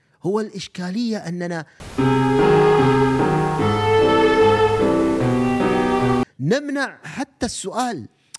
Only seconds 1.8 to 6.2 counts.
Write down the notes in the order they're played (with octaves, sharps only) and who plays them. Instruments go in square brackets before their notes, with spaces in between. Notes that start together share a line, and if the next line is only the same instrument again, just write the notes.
[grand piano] C3 [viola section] G#4
[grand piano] D#3 F#3
C3
D#3 F#3
[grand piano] G#2 [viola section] A4
[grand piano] E3 G3 C4
G#2
E3 G3 C4
[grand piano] B2 [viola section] G4
[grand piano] F#3 B3 D#4
B2